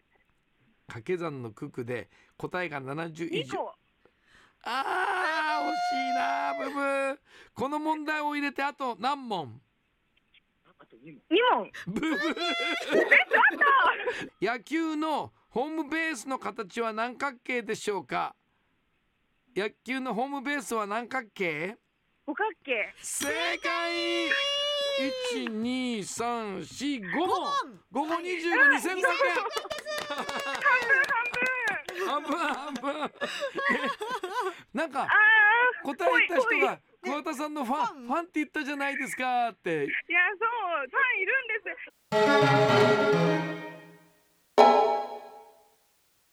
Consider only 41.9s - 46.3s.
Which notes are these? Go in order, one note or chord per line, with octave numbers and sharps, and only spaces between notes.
G#3
C#4
C3
G#3
A#2
G#3
C#4
E3
D#4
A4 E5 G#5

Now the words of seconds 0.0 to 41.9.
掛け算の九九で 答えが70以二上。個。あー惜しいなブブー。この問題を入れてあと何問？二問。ブブー。野球のホームベースの形は何角形でしょうか？野球のホームベースは何角形？五角形。正解。一二三四五問。五問。二十五二千五百。円半分半分なんか。答えた人が桑田さんのファンファンって言ったじゃないですかっていや、そう、ファンいるんです。